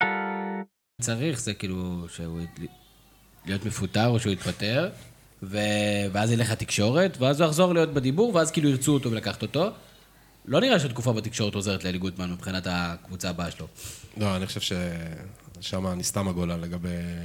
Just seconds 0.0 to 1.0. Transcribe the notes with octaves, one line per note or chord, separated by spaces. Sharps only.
G3 F4 A4 A#4 F#5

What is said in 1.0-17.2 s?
צריך זה כאילו שהוא ית- להיות מפוטר או שהוא יתפטר, ו... ואז ילך לתקשורת, ואז הוא יחזור להיות בדיבור, ואז כאילו ירצו אותו ולקחת אותו. לא נראה שהתקופה בתקשורת עוזרת לאלי גוטמן מבחינת הקבוצה הבאה שלו. לא, אני חושב ששם נסתם הגולל לגבי